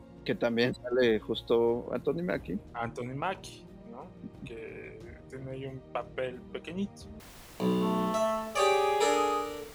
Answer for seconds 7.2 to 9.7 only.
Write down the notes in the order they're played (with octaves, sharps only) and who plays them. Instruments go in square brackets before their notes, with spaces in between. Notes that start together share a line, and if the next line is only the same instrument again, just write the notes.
[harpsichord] B1
[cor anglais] A3
[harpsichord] E5
[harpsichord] G4 C#5 D5 [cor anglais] G#4
[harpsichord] D4 A4 A#4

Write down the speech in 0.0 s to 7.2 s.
que también sale justo Anthony Mackie. Anthony Mackie, ¿no? Que tiene ahí un papel pequeñito.